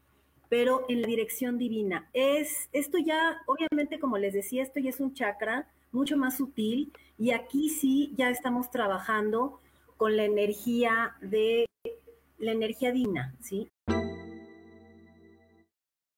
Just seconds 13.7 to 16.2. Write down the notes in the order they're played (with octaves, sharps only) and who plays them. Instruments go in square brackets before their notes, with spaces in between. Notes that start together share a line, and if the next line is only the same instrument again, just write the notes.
[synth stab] F2 A3 A#3 E4 G4 B6